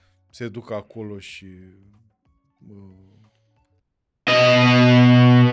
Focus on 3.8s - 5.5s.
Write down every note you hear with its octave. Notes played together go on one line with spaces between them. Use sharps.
B2 D#5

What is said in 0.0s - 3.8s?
se duc acolo și uh,